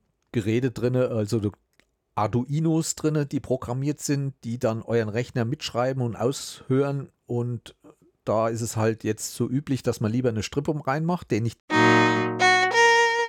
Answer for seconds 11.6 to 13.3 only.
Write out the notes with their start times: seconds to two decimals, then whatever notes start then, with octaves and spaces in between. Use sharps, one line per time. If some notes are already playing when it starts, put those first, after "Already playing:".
11.70 A#2 F#3 D#4
12.38 F#4
12.73 A#4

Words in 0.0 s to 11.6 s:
Geräte drin, also Arduinos drin, die programmiert sind, die dann euren Rechner mitschreiben und aushören und da ist es halt jetzt so üblich, dass man lieber eine Strippe reinmacht, der nicht